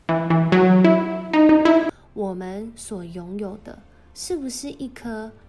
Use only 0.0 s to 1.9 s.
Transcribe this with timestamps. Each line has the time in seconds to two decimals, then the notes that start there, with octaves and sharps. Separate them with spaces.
0.09 E3
0.30 E3
0.52 F#3
0.84 E4
1.33 D#4
1.49 D#4
1.65 E4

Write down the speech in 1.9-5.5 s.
我们所拥有的，是不是一颗